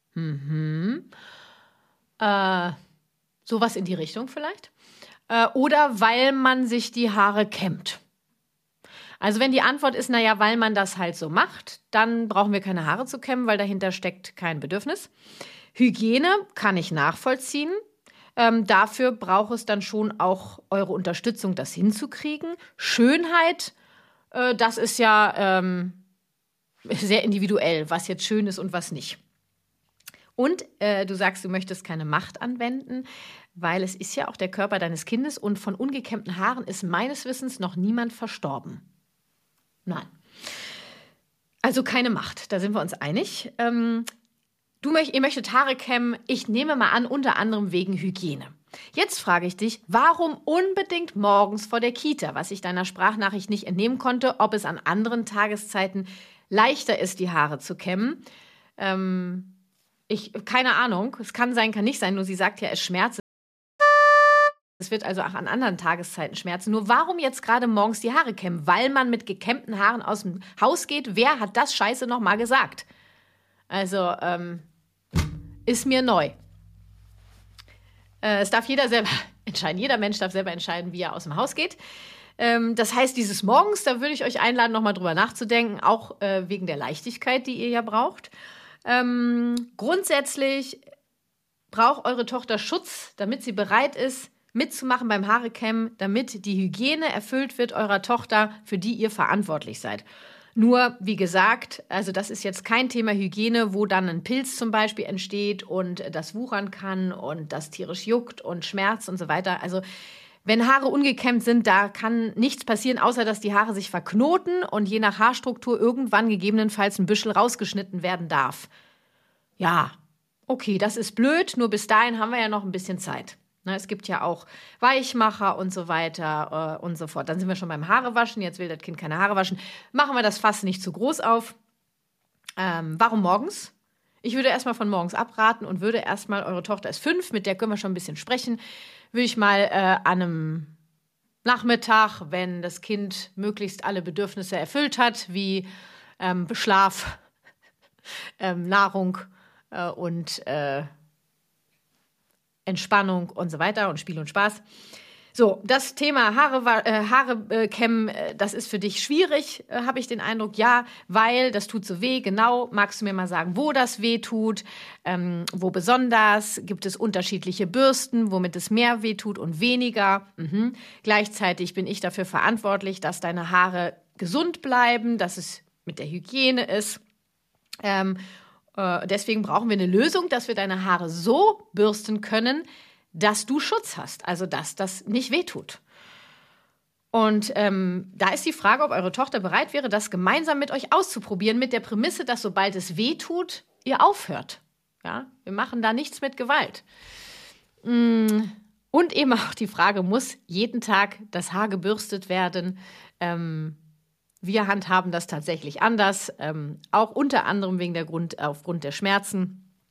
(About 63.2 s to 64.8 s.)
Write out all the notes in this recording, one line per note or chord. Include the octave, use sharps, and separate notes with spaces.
D5